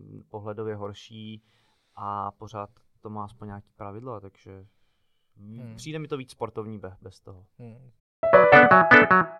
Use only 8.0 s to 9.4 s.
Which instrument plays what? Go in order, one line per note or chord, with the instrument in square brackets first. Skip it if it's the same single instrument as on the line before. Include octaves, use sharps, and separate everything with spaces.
[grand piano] E5
[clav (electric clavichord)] F#3 [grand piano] B4 D5
[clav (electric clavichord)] B3 D4 A4 [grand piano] D5 F#5
[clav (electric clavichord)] F#3 [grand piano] E5 G#5
[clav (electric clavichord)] B3 D4 A4
F#3